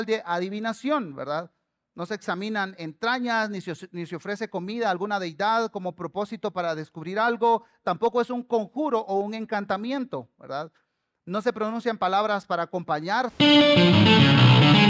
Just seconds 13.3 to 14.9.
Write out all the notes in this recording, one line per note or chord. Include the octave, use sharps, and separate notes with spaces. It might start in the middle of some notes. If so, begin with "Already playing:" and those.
D4
D5
F3
G#2
A3
C#3
B1
D3
G#3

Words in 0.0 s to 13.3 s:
de adivinación, ¿verdad? No se examinan entrañas, ni ni se, ofrece comida a alguna deidad como propósito para descubrir algo. Tampoco es un conjuro o un encantamiento, ¿verdad? No se pronuncian palabras para acompañar